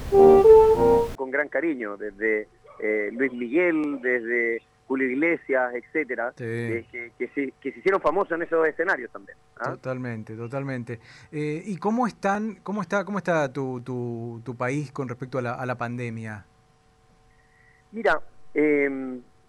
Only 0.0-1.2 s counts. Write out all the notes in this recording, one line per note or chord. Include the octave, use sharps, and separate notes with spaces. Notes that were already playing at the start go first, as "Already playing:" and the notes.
D#2 D3 G3 A#3 G4
A4
A#2 F3 C4 A#4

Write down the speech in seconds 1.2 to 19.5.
con gran cariño, desde eh, Luis Miguel, desde Julio Iglesias, etcétera, Sí. eh, que, que se, que se hicieron famosos en esos escenarios también. ¿ah? Totalmente, totalmente. Eh, ¿Y cómo están, cómo está, cómo está tu, tu, tu país con respecto a la, a la pandemia? Mira, eh,